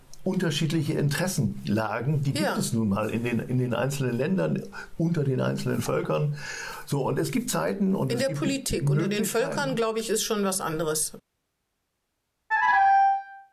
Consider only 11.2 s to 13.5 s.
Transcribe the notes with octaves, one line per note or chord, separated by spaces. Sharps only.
A5
G#5
B5
G#5
G5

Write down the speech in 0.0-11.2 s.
unterschiedliche Interessenlagen, die gibt Ja. es nun mal in den, in den einzelnen Ländern, unter den einzelnen Völkern. So, und es gibt Zeiten und In es der gibt Politik und in den. Völkern, glaube ich, ist schon was anderes.